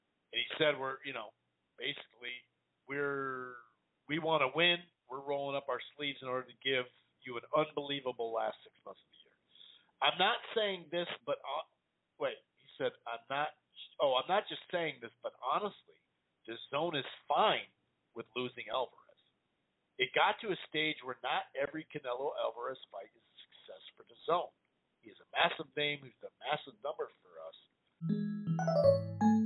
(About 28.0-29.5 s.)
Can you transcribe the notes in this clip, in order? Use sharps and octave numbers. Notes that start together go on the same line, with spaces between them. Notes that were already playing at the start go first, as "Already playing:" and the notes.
Already playing: E3
G#3
E3
F#5
E5
D5
G#2 C#5
A3 G#5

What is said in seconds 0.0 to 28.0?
and he said we're, you know, basically we're we want to win. We're rolling up our sleeves in order to give you an unbelievable last six months of the year. I'm not saying this, but uh, wait, he said I'm not. Oh, I'm not just saying this, but honestly, the zone is fine with losing Alvarez. It got to a stage where not every Canelo Alvarez fight is a success for the zone. He is a massive name. He's a massive number for us.